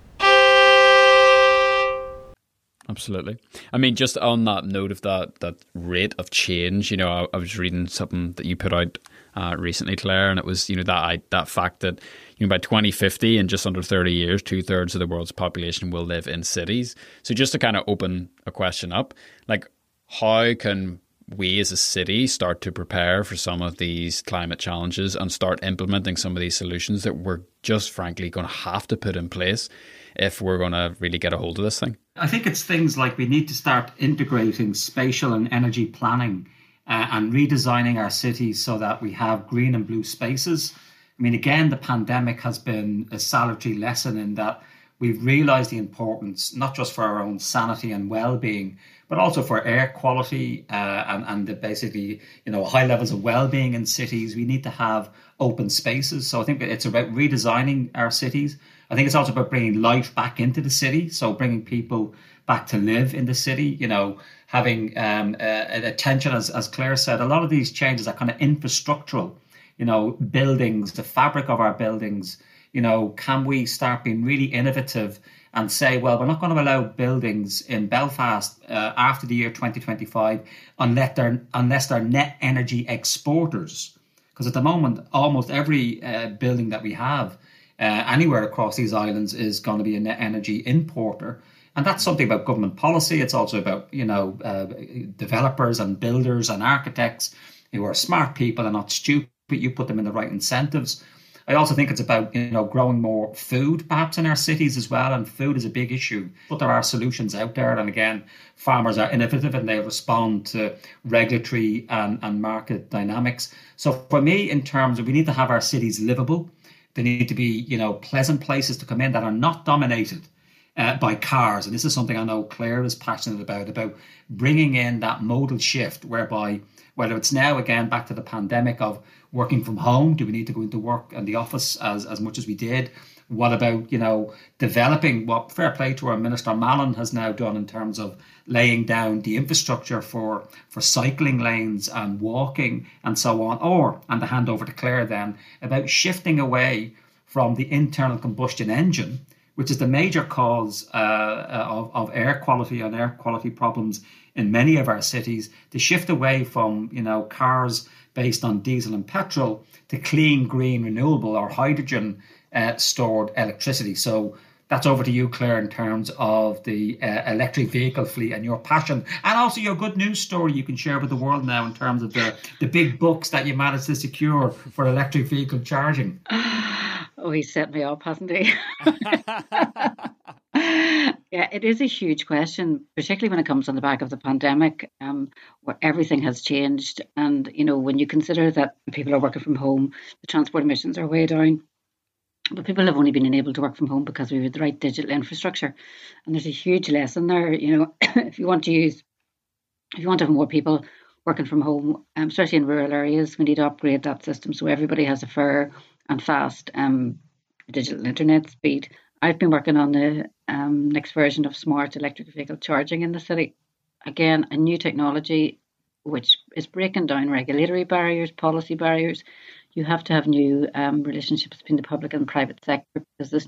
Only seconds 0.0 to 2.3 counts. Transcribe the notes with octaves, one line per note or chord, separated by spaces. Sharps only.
G4 C5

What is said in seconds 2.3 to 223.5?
Absolutely. I mean, just on that note of that that rate of change, you know, I, I was reading something that you put out uh, recently, Clare, and it was you know that I, that fact that you know by 2050 in just under 30 years, two thirds of the world's population will live in cities. So just to kind of open a question up, like how can we as a city start to prepare for some of these climate challenges and start implementing some of these solutions that we're just frankly going to have to put in place if we're going to really get a hold of this thing? I think it's things like we need to start integrating spatial and energy planning uh, and redesigning our cities so that we have green and blue spaces. I mean, again, the pandemic has been a salutary lesson in that we've realized the importance, not just for our own sanity and well-being, but also for air quality uh, and, and the basically, you know, high levels of well-being in cities. We need to have open spaces. So I think it's about redesigning our cities. I think it's also about bringing life back into the city. So bringing people back to live in the city, you know, having um, uh, attention, as, as Clare said, a lot of these changes are kind of infrastructural, you know, buildings, the fabric of our buildings, you know, can we start being really innovative and say, well, we're not going to allow buildings in Belfast uh, after the year 2025 unless they're, unless they're net energy exporters. Because at the moment, almost every uh, building that we have uh, anywhere across these islands is going to be a net energy importer and that's something about government policy. It's also about you know uh, developers and builders and architects who are smart people and not stupid. You put them in the right incentives. I also think it's about you know growing more food perhaps in our cities as well, and food is a big issue. But there are solutions out there, and again, farmers are innovative and they respond to regulatory and, and market dynamics. So for me, in terms of we need to have our cities livable, they need to be you know pleasant places to come in that are not dominated uh, by cars. And this is something I know Clare is passionate about, about bringing in that modal shift whereby whether it's now again back to the pandemic of working from home? Do we need to go into work in the office as, as much as we did? What about, you know, developing what fair play to our Minister Mallon has now done in terms of laying down the infrastructure for for cycling lanes and walking and so on, or and the hand over to Clare then about shifting away from the internal combustion engine, which is the major cause uh, of, of air quality and air quality problems in many of our cities, to shift away from, you know, cars based on diesel and petrol to clean, green, renewable or hydrogen uh, stored electricity. So that's over to you, Clare, in terms of the uh, electric vehicle fleet and your passion, and also your good news story you can share with the world now in terms of the, the big books that you managed to secure for electric vehicle charging. Oh, he set me up, hasn't he? yeah, it is a huge question, particularly when it comes on the back of the pandemic, um, where everything has changed. And, you know, when you consider that people are working from home, the transport emissions are way down. But people have only been able to work from home because we had the right digital infrastructure. And there's a huge lesson there. You know, if you want to use, if you want to have more people working from home, um, especially in rural areas, we need to upgrade that system so everybody has a fair and fast um, digital internet speed. I've been working on the um, next version of smart electric vehicle charging in the city. Again, a new technology which is breaking down regulatory barriers, policy barriers. You have to have new um, relationships between the public and private sector because this